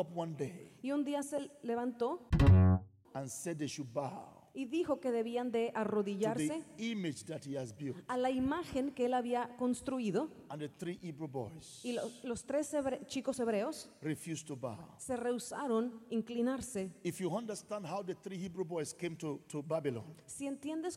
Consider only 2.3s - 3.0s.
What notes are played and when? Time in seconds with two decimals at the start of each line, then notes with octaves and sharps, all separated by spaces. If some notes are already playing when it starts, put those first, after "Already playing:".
2.32 E3
2.39 C#3
2.46 F#2